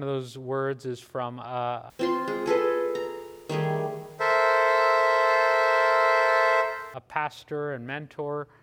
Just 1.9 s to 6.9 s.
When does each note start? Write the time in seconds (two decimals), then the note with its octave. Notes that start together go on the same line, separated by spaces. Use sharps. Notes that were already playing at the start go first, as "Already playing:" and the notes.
1.99 C4 F4 C6
2.28 G#3
2.46 G#4 A4 B4 D#5
2.95 A#5
3.49 D#3 G3 A3 G#4
4.20 A4 A#4 C5 E5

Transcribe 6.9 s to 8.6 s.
a pastor and mentor